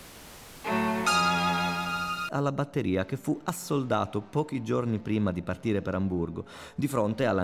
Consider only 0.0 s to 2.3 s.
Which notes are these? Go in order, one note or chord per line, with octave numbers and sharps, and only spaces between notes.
A2 F#3 A3
F2 G#5 D#6 F6